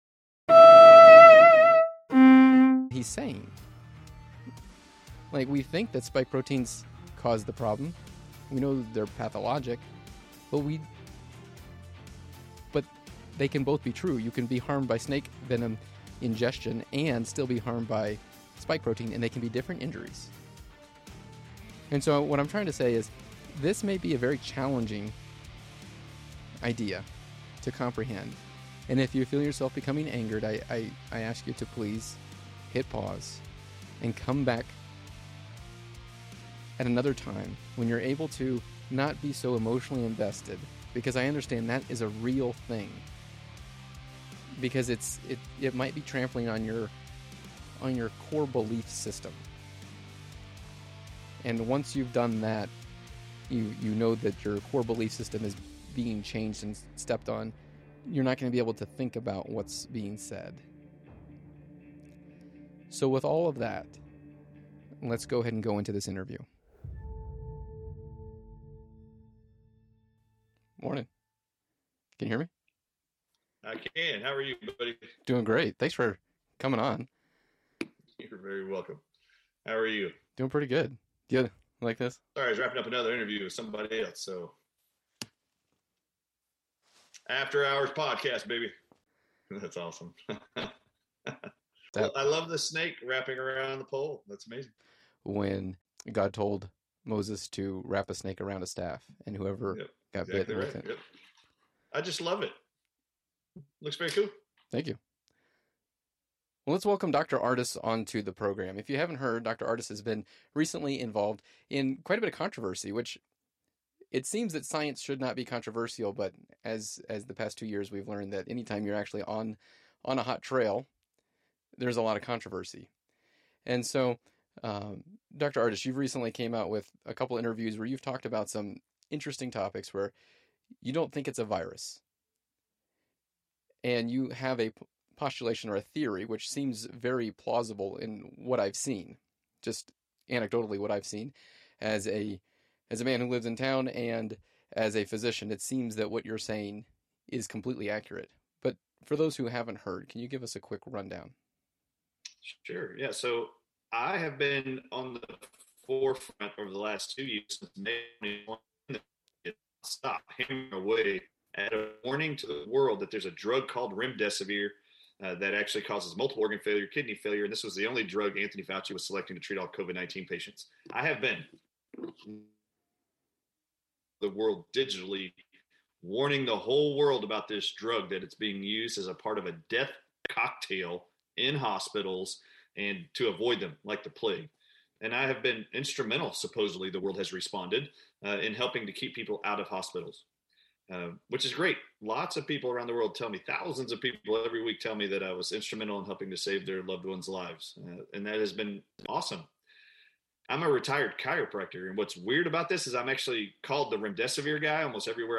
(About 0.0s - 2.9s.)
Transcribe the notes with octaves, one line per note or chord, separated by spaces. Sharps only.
E5
C4